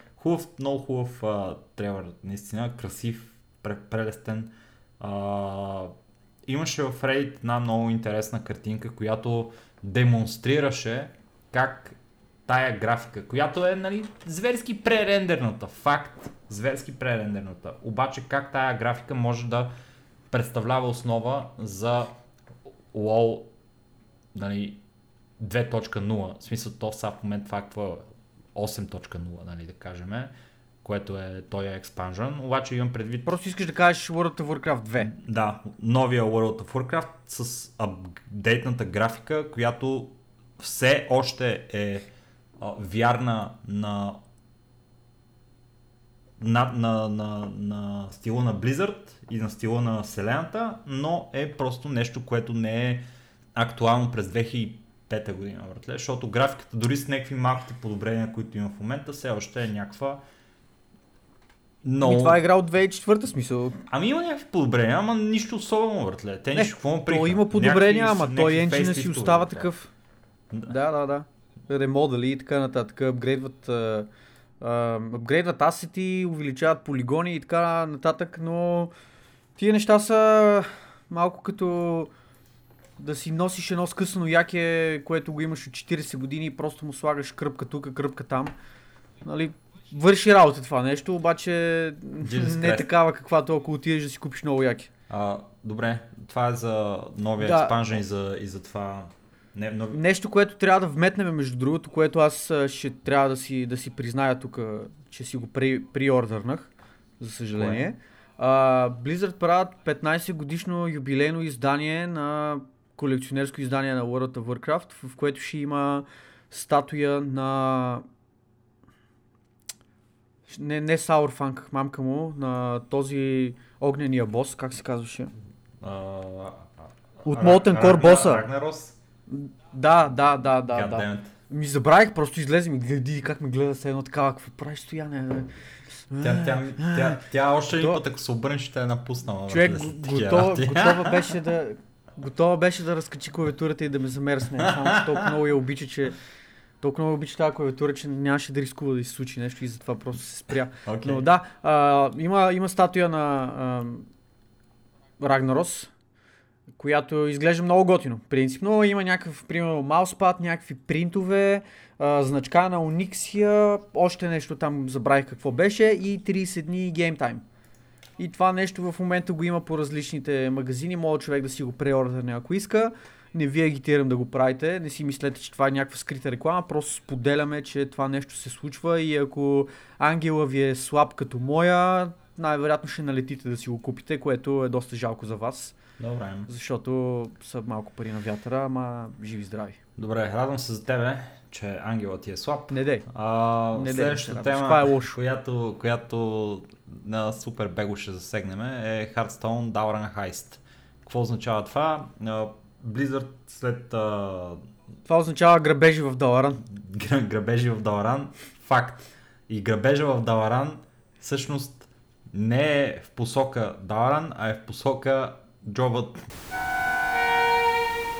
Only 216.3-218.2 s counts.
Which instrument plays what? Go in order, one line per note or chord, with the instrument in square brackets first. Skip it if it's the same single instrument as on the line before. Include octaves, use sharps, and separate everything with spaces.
[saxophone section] D#2 F#5
[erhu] A#4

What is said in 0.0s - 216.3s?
хубав, много хубав а, трейлър, наистина, красив, пре, прелестен. А, имаше в Reddit една много интересна картинка, която демонстрираше как тая графика, която е нали, зверски пререндерната, факт, зверски пререндерната, обаче как тая графика може да представлява основа за WoW нали, 2.0, в смисъл то сега в момента това какво е? 8.0, нали, да кажем, което е той е експанжен, обаче имам предвид Просто искаш да кажеш World of Warcraft 2. да, новия World of Warcraft с апдейтната графика, която все още е а, вярна на на, на, на, на стила на Blizzard и на стила на Вселената, но е просто нещо, което не е актуално през 2005 година, братле, защото графиката дори с някакви малките подобрения, които има в момента, все още е някаква Но... И това е игра от 2004 смисъл. Ами има някакви подобрения, ама нищо особено, братле. Те нищо какво му То приха. има подобрения, Някакви- ама той енджина си остава братле. такъв. Да. Да, да, да. Ремодели и така нататък. Апгрейдват, а, апгрейдват асети, увеличават полигони и така нататък, но тия неща са малко като да си носиш едно скъсано яке, което го имаш от 40 години и просто му слагаш кръпка тук, кръпка там. Нали, върши работа това нещо, обаче Jesus не е такава каквато ако отидеш да си купиш ново яке. А, добре, това е за новия Да. експанжен и за, и за това... Не, нови... Нещо, което трябва да вметнем, между другото, което аз ще трябва да си, да си призная тук, че си го при, приордърнах, за съжаление. А, Blizzard правят 15 годишно юбилейно издание на колекционерско издание на World of Warcraft, в което ще има статуя на не, не Саурфанк, мамка му, на този огнения бос, как се казваше? От Molten Core боса. Рагнарос? Да, да, да, да, God да. Ми забравих, просто излезе ми гледи как ме гледа се едно такава, какво правиш стояне, бе? Тя, тя, тя, тя още един път, ако се обърне, ще е напуснала. Човек готова, готова беше да готова беше да разкачи клавиатурата и да ме с нея, само че толкова много я обича, че толкова много обича тази клавиатура, че нямаше да рискува да се случи нещо и затова просто се спря. Окей. Но да, а, има, има статуя на а, Рагнарос, която изглежда много готино. Принципно има някакъв, примерно, мауспад, някакви принтове, а, значка на Onyxia, още нещо там забравих какво беше и 30 дни геймтайм. И това нещо в момента го има по различните магазини, може човек да си го преордърне ако иска. Не ви агитирам да го правите, не си мислете, че това е някаква скрита реклама, просто споделяме, че това нещо се случва и ако ангела ви е слаб като моя, най-вероятно ще налетите да си го купите, което е доста жалко за вас, Добре. защото са малко пари на вятъра, ама живи здрави. Добре, радвам се за тебе, че ангелът ти е слаб. Не дей. А, Не, следващата не, тема, това е лошо. която, която на супер бего ще засегнем е Hearthstone Dowran Heist. Какво означава това? Blizzard след а, Това означава грабежи в Даларан. гра- грабежи в Даларан, факт. И грабежа в Даларан всъщност не е в посока Даларан, а е в посока джобът